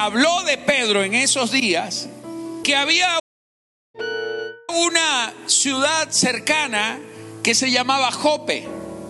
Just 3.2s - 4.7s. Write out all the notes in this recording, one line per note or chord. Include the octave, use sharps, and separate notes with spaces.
A#2 A4 A#4 F#6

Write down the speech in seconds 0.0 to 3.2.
habló de Pedro en esos días que había